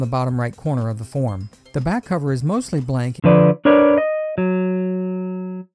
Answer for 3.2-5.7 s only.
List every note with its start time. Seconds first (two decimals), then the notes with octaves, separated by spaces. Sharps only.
3.24 D3 F3 B4 D5
3.65 D4 A#4 B4 C#5 D5
3.98 D#5
4.38 F#3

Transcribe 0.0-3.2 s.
the bottom right corner of the form. The back cover is mostly blank